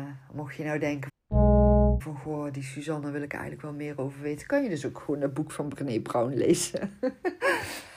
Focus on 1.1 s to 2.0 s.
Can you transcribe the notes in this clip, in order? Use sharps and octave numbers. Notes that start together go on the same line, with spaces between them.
B1 G#3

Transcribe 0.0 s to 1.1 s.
mocht je nou denken